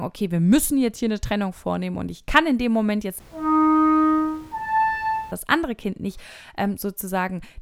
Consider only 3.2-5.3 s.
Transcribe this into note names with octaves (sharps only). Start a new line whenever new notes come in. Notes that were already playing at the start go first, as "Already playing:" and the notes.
D#4
A5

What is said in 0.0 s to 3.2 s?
okay, wir müssen jetzt hier eine Trennung vornehmen und ich kann in dem Moment jetzt